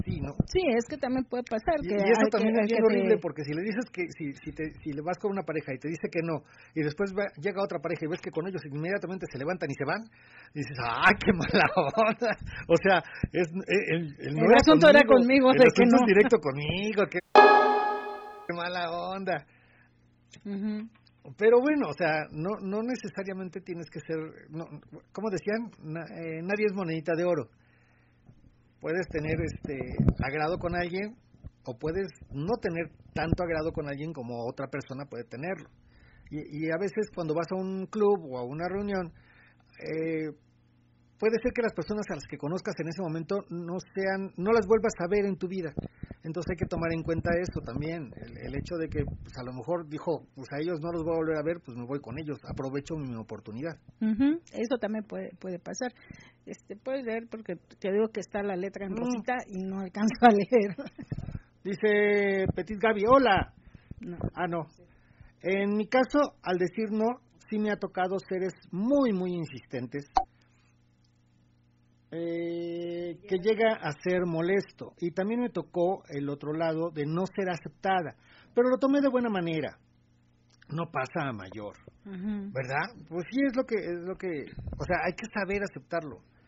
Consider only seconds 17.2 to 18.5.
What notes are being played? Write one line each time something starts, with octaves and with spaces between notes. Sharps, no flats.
G#4 G#5